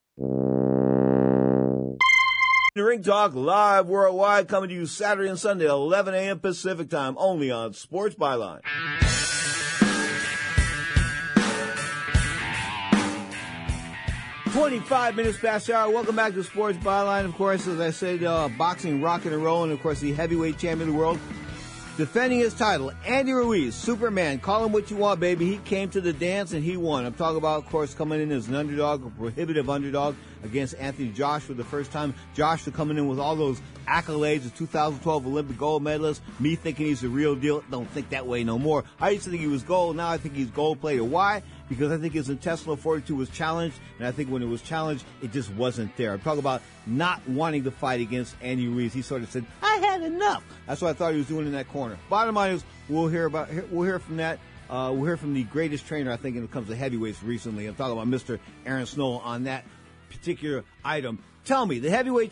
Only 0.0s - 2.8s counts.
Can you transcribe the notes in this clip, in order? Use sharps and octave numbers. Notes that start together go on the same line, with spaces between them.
C2
C6